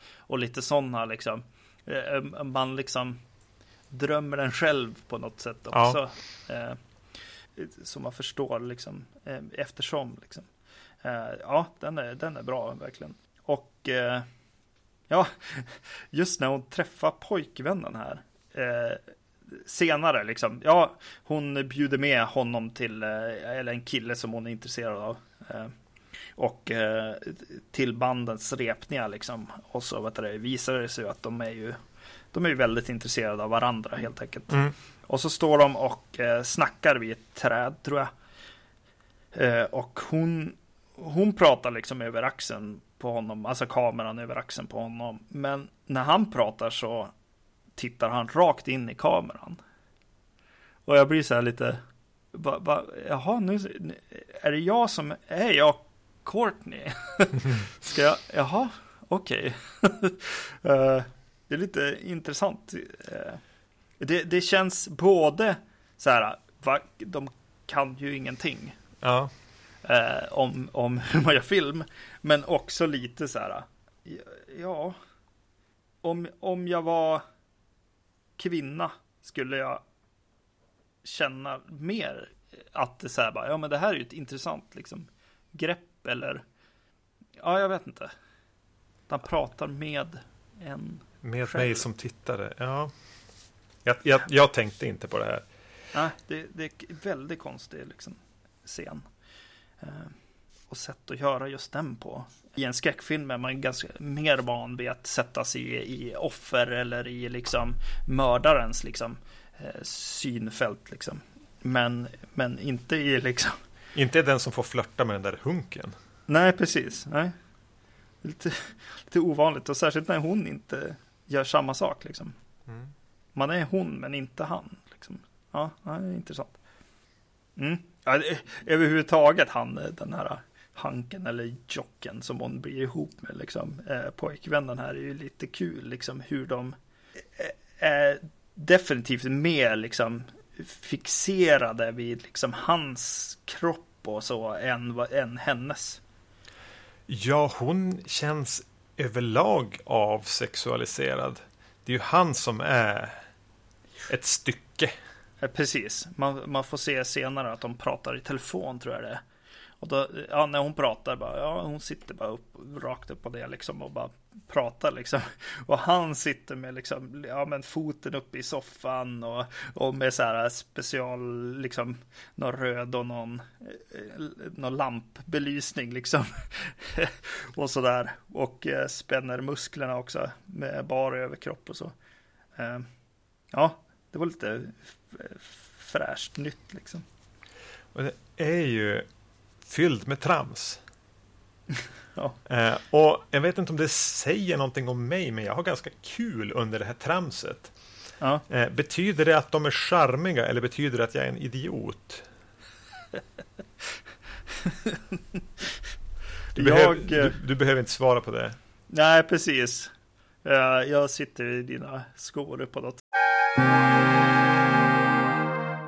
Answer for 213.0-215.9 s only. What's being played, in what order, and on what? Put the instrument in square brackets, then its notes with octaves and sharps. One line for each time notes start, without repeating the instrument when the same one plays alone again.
[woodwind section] A#4 C#5 G#5 [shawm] G5
[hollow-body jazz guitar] C3 [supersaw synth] D#3 A#3 C5 [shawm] G4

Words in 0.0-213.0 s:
Och lite sådana liksom. Eh, man liksom drömmer den själv på något sätt också. Ja. Eh, så man förstår liksom eh, eftersom. Liksom. Ja, den är, den är bra verkligen. Och ja, just när hon träffar pojkvännen här senare liksom. Ja, hon bjuder med honom till, eh, eller en kille som hon är intresserad av. Eh, och eh, till bandens repningar liksom. Och så vet du, visar det sig att de är ju de är ju väldigt intresserade av varandra helt enkelt. Mm. Och så står de och snackar vid ett träd tror jag. och hon, hon pratar liksom över axeln på honom, alltså kameran över axeln på honom. Men när han pratar så tittar han rakt in i kameran. Och jag blir så här lite, ba, ba, jaha, nu är det jag som, är jag Courtney? Ska jag, jaha, okej. Okay. uh, det är lite intressant. Uh, det, det känns både så här, va, de kan ju ingenting. Ja. Uh, om, om hur man gör film. Men också lite så här, ja, om, om jag var kvinna skulle jag känna mer att det så här bara, ja men det här är ju ett intressant liksom grepp eller ja, jag vet inte. Han pratar med en Med själv. mig som tittare, ja. Jag, jag, jag, tänkte inte på det här. Nej, det, det är väldigt konstig liksom, scen. Uh, och sätt att göra just den på. I en skräckfilm är man ganska mer van vid att sätta sig i, i offer eller i liksom mördarens liksom, eh, synfält. Liksom. Men, men inte i liksom... Inte den som får flörta med den där hunken. Nej, precis. Nej. Lite, lite ovanligt och särskilt när hon inte gör samma sak. Liksom. Mm. Man är hon men inte han. Liksom. Ja, det är intressant. Mm. Ja, överhuvudtaget han, den här Hanken eller Jocken som hon blir ihop med liksom. Eh, pojkvännen här är ju lite kul liksom hur de eh, är definitivt mer liksom fixerade vid liksom hans kropp och så än, än hennes. Ja, hon känns överlag avsexualiserad. Det är ju han som är ett stycke. Precis, man, man får se senare att de pratar i telefon tror jag det är. Och då, ja, när hon pratar, bara, ja, hon sitter bara upp, rakt upp på det liksom och bara pratar liksom. Och han sitter med liksom, ja men foten uppe i soffan och, och med så här special, liksom, någon röd och någon, eh, någon lampbelysning liksom. och sådär. Och eh, spänner musklerna också med bar överkropp och så. Eh, ja, det var lite fräscht nytt liksom. Och det är ju fylld med trams. ja. eh, och jag vet inte om det säger någonting om mig, men jag har ganska kul under det här tramset. Ja. Eh, betyder det att de är charmiga eller betyder det att jag är en idiot? Du, behöver, jag, du, du, behöver inte svara på det. Nej, precis. Jag sitter i dina skor på något